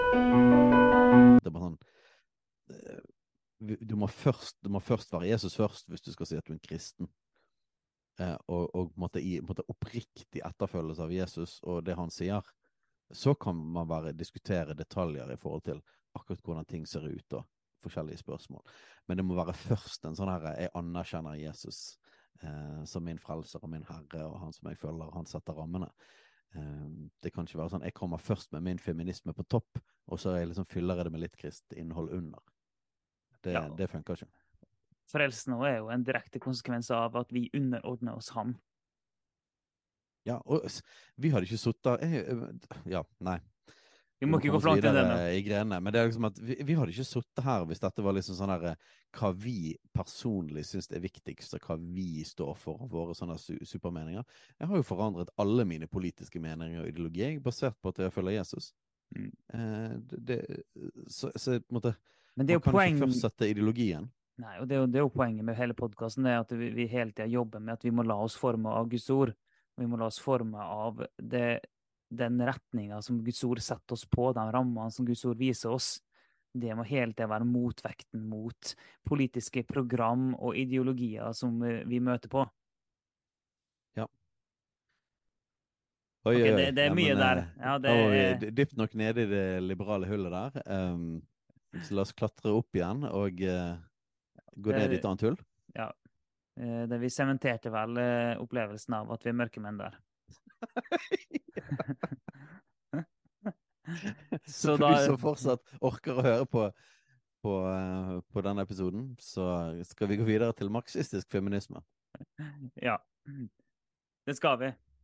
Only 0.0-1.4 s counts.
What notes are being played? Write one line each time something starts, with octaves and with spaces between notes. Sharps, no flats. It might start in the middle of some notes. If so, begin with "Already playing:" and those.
Already playing: B4
B3
B2
D4
B4
B3
B2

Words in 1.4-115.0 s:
Det er bare sånn du må, først, du må først være Jesus først hvis du skal si at du er en kristen eh, og, og måtte, i, måtte oppriktig etterfølgelse av Jesus og det han sier, så kan man bare diskutere detaljer i forhold til akkurat hvordan ting ser ut og forskjellige spørsmål. Men det må være først en sånn herre jeg anerkjenner Jesus eh, som min frelser og min herre og han som jeg følger, han setter rammene. Eh, det kan ikke være sånn jeg kommer først med min feminisme på topp, og så liksom fyller jeg det med litt kristent innhold under. Det, ja. det funker ikke. Frelsen er jo en direkte konsekvens av at vi underordner oss ham. Ja, og vi hadde ikke sittet eh, Ja, nei. Vi må ikke gå for langt inn i grenene. Men det er liksom at vi, vi hadde ikke sittet her hvis dette var liksom sånn her eh, hva vi personlig syns er viktigst, og hva vi står for, våre sånne su supermeninger. Jeg har jo forandret alle mine politiske meninger og ideologi basert på at jeg følger Jesus. Mm. Eh, det, så, så på en måte Men det er jo Man kan ikke først sette ideologien. Nei, og det er jo, det er jo poenget med hele podkasten, at vi, vi, hele tida jobber med at vi må la oss forme av Guds ord. Vi må la oss forme av det, den retninga som Guds ord setter oss på, de rammene som Guds ord viser oss. Det må hele tida være motvekten mot politiske program og ideologier som vi møter på. Ja. Oi, okay, det, det, er ja, mye men, der. Eh, ja, det er... Dypt nok nede i det liberale hullet der. Um, så la oss klatre opp igjen og uh, Gå ned i et annet hull? Ja. Eh, det vi sementerte vel eh, opplevelsen av at vi er mørkemenn der. så for da, du som fortsatt orker å høre på, på, eh, på, denne episoden, så skal vi gå videre til marxistisk feminisme. Ja, det skal vi.